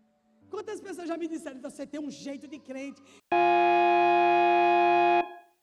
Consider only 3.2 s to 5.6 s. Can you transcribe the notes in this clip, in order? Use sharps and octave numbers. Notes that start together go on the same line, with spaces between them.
F4 G#5